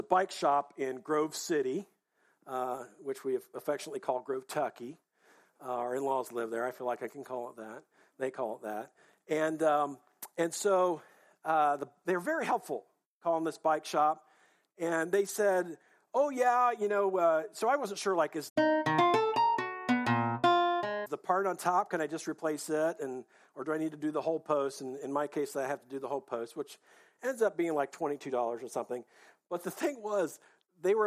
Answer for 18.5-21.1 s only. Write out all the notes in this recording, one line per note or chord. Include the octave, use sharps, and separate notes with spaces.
D#4
D#3
F4
A4
A#5
F#4
B3
A#2
F4
G#3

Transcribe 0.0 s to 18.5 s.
a bike shop in Grove City, uh, which we affectionately call Grove Tucky. Uh, our in-laws live there. I feel like I can call it that. They call it that. And um, and so uh, the, they're very helpful calling this bike shop. And they said, oh yeah, you know, uh, so I wasn't sure, like, is